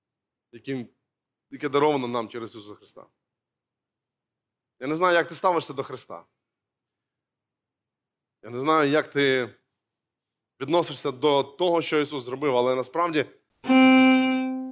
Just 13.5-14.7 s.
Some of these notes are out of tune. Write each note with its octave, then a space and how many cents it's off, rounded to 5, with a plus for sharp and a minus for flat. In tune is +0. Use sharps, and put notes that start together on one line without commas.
C4 -10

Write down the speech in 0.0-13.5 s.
яким, яке даровано нам через Ісуса Христа. Я не знаю, як ти ставишся до Христа. Я не знаю, як ти відносишся до того, що Ісус зробив, але насправді